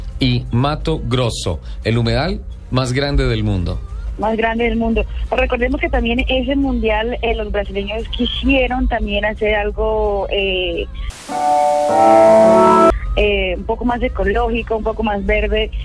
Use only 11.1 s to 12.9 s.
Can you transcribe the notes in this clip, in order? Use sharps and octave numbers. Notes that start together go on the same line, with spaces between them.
D4 F#5
A2 G5 A#5 C#6
F3
F#3 A4
E4